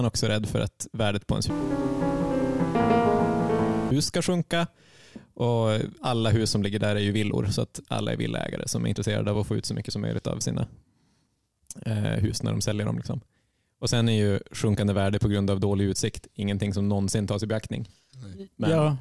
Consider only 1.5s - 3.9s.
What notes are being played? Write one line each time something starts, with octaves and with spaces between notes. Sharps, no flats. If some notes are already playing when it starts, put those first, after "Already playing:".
Already playing: E3 D4
C3
C#4
C3
E3 C#4
E3
C4
C3
E3
A2 A#3
A#3
A2 G#3
E3 A#3
E3
A3
A2